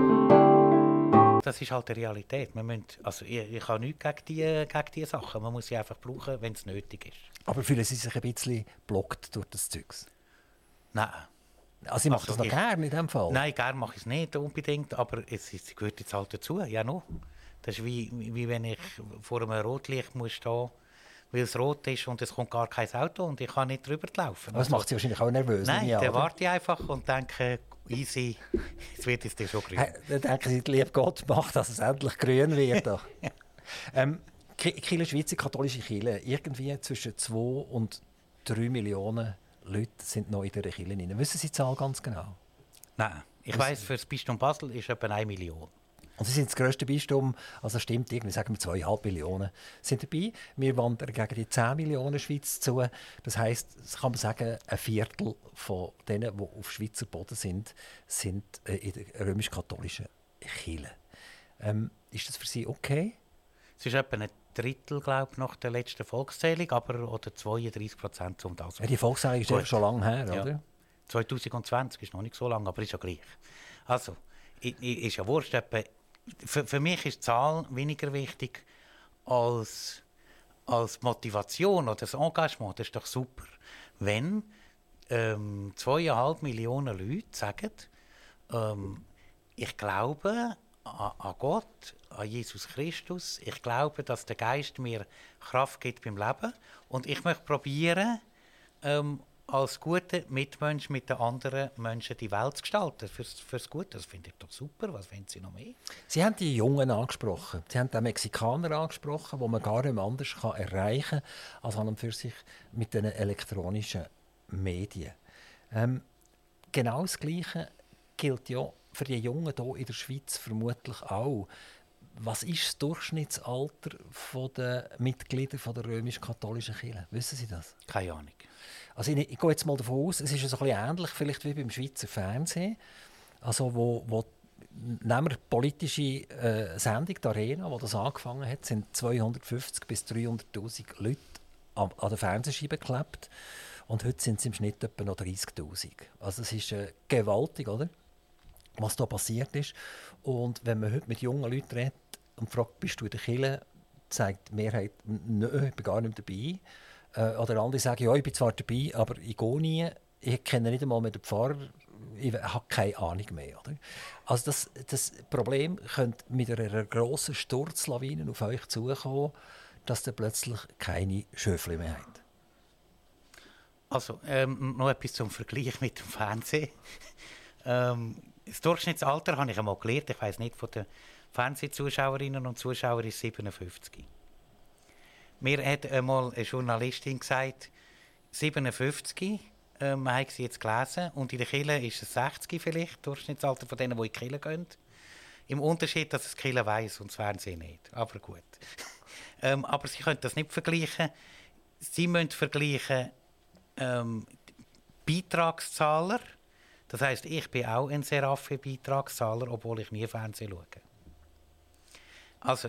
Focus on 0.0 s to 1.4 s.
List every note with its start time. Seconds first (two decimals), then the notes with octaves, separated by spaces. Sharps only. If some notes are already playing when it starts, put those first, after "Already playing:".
Already playing: D3 C4 D4 G4 A4
0.09 A3
0.30 D3 G3 D4 E4
0.72 E4
1.13 A2 A3 C4 G4